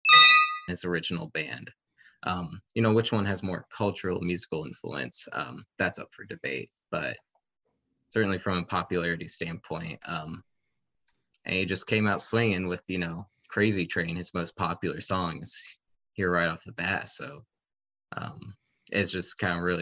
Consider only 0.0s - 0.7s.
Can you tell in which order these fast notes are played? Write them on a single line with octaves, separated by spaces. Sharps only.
E7 D#6 B6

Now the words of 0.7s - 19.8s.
his original band. Um, you know, which one has more cultural musical influence? Um, that's up for debate, but certainly from a popularity standpoint, um, and he just came out swinging with you know "Crazy Train," his most popular songs here right off the bat. So um, it's just kind of really